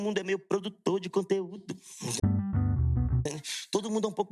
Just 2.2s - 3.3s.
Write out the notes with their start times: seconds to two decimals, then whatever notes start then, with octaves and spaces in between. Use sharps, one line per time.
2.23 G2 G3 A3 B3
2.39 G3
2.53 D2 G2 F#3 B3
2.76 D#2 B2
2.96 E1 C2 B2 B3
3.10 C#2 B2